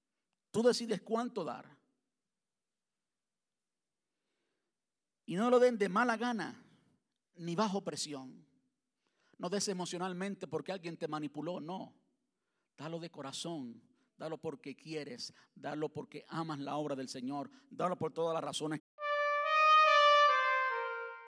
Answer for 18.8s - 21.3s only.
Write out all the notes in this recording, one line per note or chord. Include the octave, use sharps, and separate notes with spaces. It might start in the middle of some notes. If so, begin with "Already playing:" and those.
D5
D#5
D5
C5
A#4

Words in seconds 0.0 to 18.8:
Tú decides cuánto dar. Y no lo den de mala gana ni bajo presión. No des emocionalmente porque alguien te manipuló, no. Dalo de corazón, dalo porque quieres, dalo porque amas la obra del Señor, dalo por todas las razones